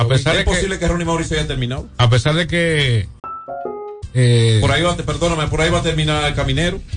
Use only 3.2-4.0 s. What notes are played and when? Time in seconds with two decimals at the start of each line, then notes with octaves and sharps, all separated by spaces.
3.24 E6
3.48 C#5 F5 F#5
3.65 G#4